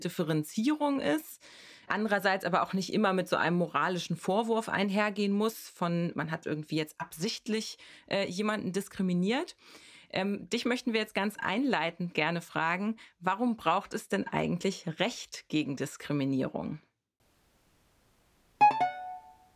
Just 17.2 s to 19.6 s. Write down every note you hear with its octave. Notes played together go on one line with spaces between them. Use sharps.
G#5
A5
F#5